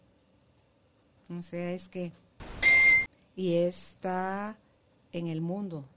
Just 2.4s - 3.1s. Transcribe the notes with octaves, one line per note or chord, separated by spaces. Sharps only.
C7